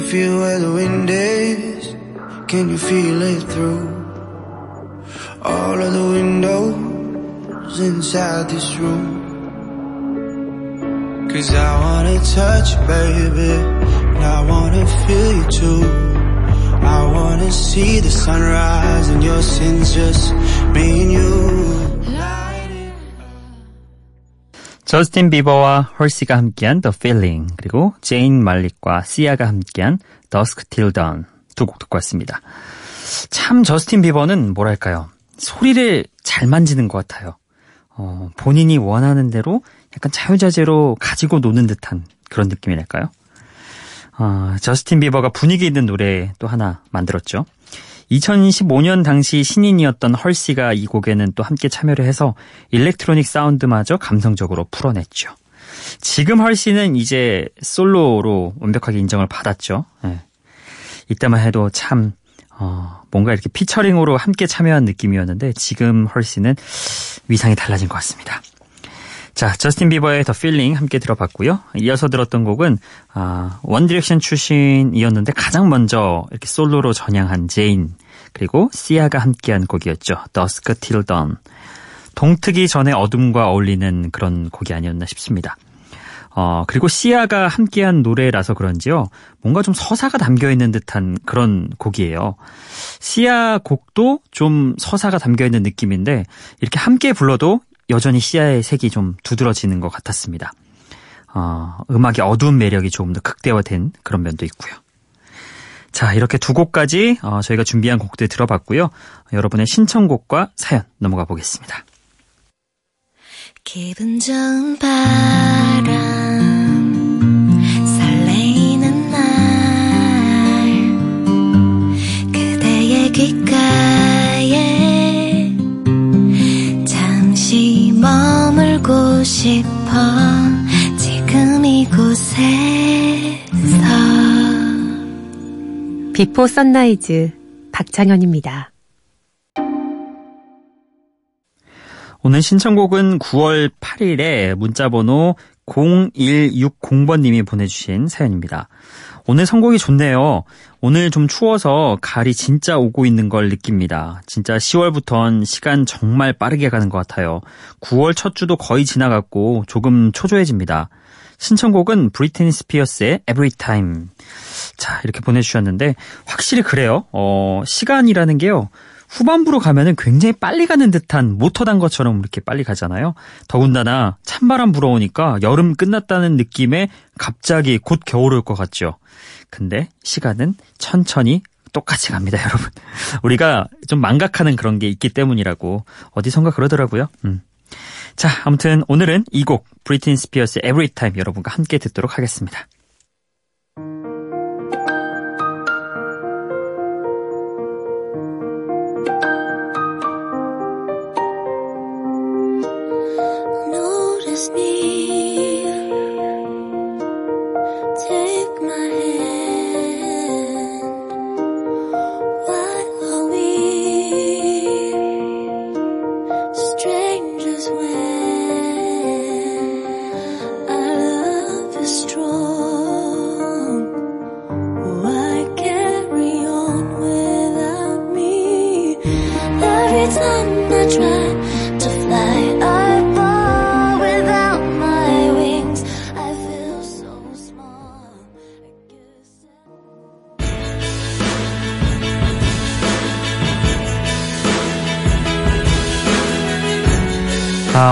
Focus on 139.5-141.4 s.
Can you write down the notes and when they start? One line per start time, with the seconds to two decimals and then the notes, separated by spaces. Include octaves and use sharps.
139.56 C4 D4 F4 D#5 G5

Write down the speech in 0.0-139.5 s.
feel where the wind is? Can you feel it through all of the windows inside this room? Cause I wanna touch you, baby. And I wanna feel you too. I wanna see the sunrise and your sins just me and you. 저스틴 비버와 헐시가 함께한 The Feeling 그리고 제인 말릭과 시아가 함께한 Dusk Till Dawn 두곡 듣고 왔습니다. 참 저스틴 비버는 뭐랄까요 소리를 잘 만지는 것 같아요. 어, 본인이 원하는 대로 약간 자유자재로 가지고 노는 듯한 그런 느낌이랄까요? 어, 저스틴 비버가 분위기 있는 노래 또 하나 만들었죠. 2015년 당시 신인이었던 헐시가 이 곡에는 또 함께 참여를 해서 electronic 사운드마저 감성적으로 풀어냈죠. 지금 헐시는 이제 솔로로 완벽하게 인정을 받았죠. 네. 이때만 해도 참 어, 뭔가 이렇게 피처링으로 함께 참여한 느낌이었는데 지금 헐시는 위상이 달라진 것 같습니다. 자, 저스틴 비버의 The Feeling 함께 들어봤고요. 이어서 들었던 곡은 아, 원디렉션 출신이었는데 가장 먼저 이렇게 솔로로 전향한 제인 그리고 시아가 함께한 곡이었죠. Till Dawn. 동트기 전에 어둠과 어울리는 그런 곡이 아니었나 싶습니다. 어, 그리고 시아가 함께한 노래라서 그런지요. 뭔가 좀 서사가 담겨 있는 듯한 그런 곡이에요. 시아 곡도 좀 서사가 담겨 있는 느낌인데 이렇게 함께 불러도 여전히 시아의 색이 좀 두드러지는 것 같았습니다. 어, 음악의 어두운 매력이 조금 더 극대화된 그런 면도 있고요. 자, 이렇게 두 곡까지 어, 저희가 준비한 곡들 들어봤고요. 여러분의 신청곡과 사연 넘어가 보겠습니다. 기분 좋은 바람 싶어 지금 이곳에서 비포 선라이즈 박창현입니다.